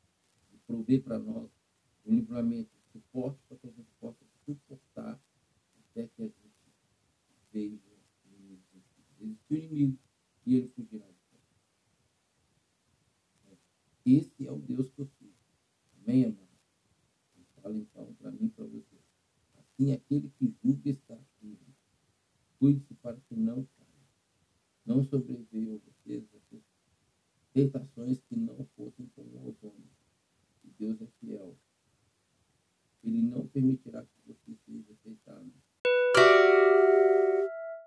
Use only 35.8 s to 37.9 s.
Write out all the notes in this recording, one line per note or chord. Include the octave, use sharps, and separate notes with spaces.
B4
F#4 G4 D5 E5 F6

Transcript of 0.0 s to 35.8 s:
e prover para nós o livramento, o suporte para que a gente possa suportar até que a gente veja o inimigo. E ele fugirá nós. Esse é o Deus que eu sirvo. Amém, amado? Fala então para mim e para você. Assim, aquele que julga está. Cuide-se para que não não sobreveio a vocês tentações que não fossem como aos homens. E Deus é fiel. Ele não permitirá que você seja tentado